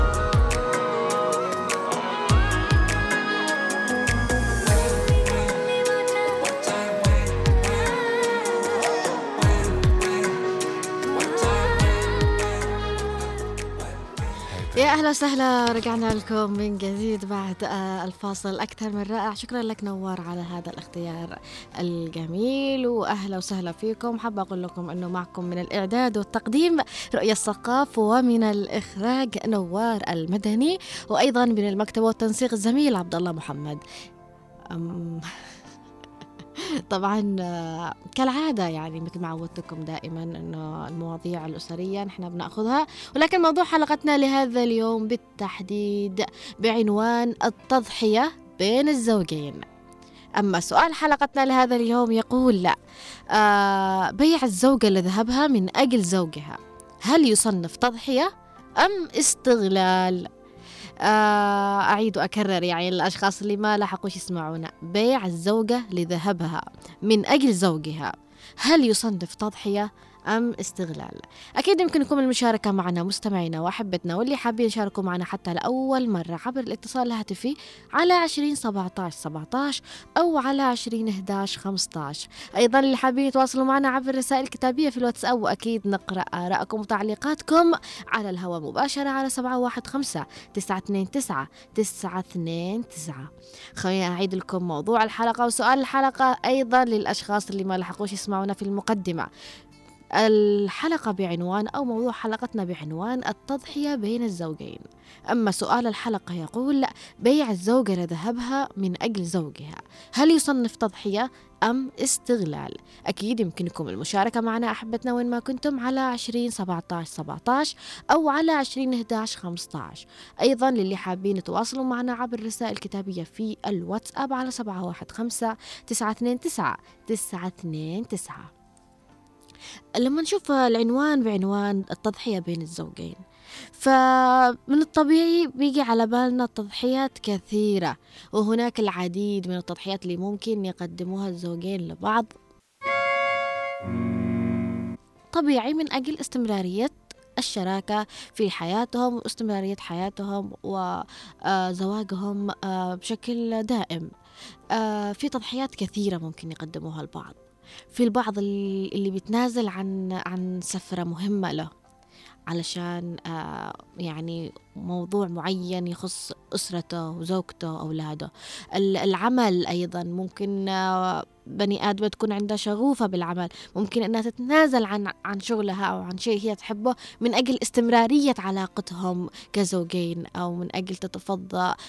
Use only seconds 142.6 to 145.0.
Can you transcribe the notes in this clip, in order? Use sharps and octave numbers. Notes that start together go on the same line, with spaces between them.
C#5 F5
F#2 A#2